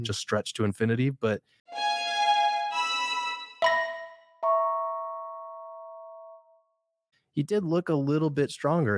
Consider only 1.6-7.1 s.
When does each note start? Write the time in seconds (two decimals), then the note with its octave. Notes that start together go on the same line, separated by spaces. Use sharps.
1.70 F5 G#5
2.72 B5 E6
3.62 E5 B5 A#6
4.43 E5 A#5 C#6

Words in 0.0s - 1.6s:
just stretch to infinity, but